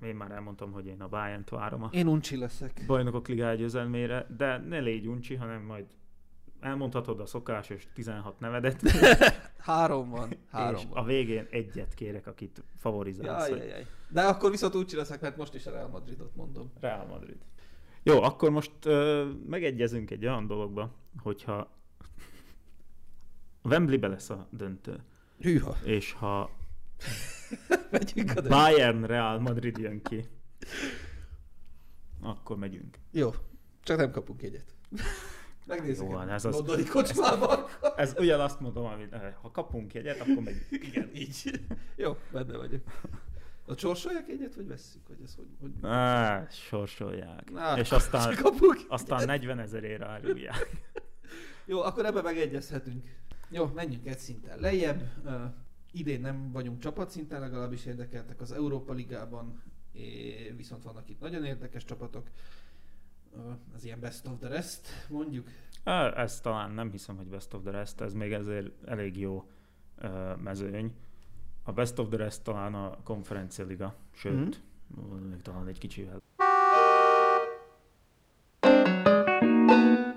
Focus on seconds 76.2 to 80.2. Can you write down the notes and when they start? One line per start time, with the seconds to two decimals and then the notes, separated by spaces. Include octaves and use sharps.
76.40 F#4 G4
76.72 A#4 D#5
78.63 G#3 C4 D4
78.85 F#3
79.06 G#3 D5 D#6
79.27 F#4
79.42 A#3 D#4 F#4
79.69 B3 B4 A5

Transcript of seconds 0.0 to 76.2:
én már elmondtam, hogy én a Bayern-t várom a én uncsi leszek. bajnokok ligája győzelmére, de ne légy uncsi, hanem majd elmondhatod a szokásos 16 nevedet, Három van. Három és van. a végén egyet kérek, akit favorizálsz. Jaj, hogy jaj, jaj. De akkor viszont uncsi leszek, mert most is a Real Madridot mondom. Real Madrid. Jó, akkor most uh, megegyezünk egy olyan dologba, hogyha Wembleybe lesz a döntő, Hűha. és ha Megyünk a döntő. Bayern Real Madrid jön ki, akkor megyünk. Jó, csak nem kapunk egyet. Megnézzük. Jó, a hát ez az- Londoni kocsmában. Ez ugyanazt mondom, amit eh, ha kapunk jegyet, akkor megyünk. Igen, így. Jó, benne vagyok. A csorsolják egyet, vagy vesszük? Vagy ez hogy, hogy... Á, sorsolják. Na, és aztán, aztán 40 ezerére árulják. Jó, akkor ebbe megegyezhetünk. Jó, menjünk egy szinten lejjebb. Uh, idén nem vagyunk csapatszinten, legalábbis érdekeltek az Európa Ligában, viszont vannak itt nagyon érdekes csapatok. Az ilyen best of the rest, mondjuk. Ez talán nem hiszem, hogy Best of the Rest, ez még ezért elég jó mezőny. A Best of the Rest talán a konferencia liga, sőt, Mhm. még talán egy kicsivel